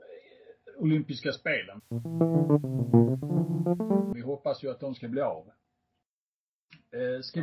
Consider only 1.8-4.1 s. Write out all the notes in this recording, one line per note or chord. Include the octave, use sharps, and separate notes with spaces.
A#2
E3
E3
D3
D3
C3
A#2
A#2
C3
D3
F3
E3
F3
A3
G3